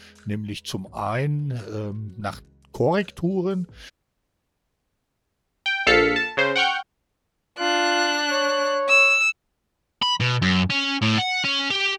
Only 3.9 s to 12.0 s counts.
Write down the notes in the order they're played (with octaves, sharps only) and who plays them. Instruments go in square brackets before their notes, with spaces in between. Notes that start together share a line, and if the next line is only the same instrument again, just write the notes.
[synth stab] G5
A#1 A4 F5 B6 C#7
A5
C#3 C5
F#5 G5 C#6 F6 G6
[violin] D4 F#6 [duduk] F4
[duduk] C#5
[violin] E6
[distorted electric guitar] B5
B2
F#2
C#4
A2
F#5
C#4
G4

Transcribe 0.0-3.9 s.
nämlich zum einen ähm, nach Korrekturen,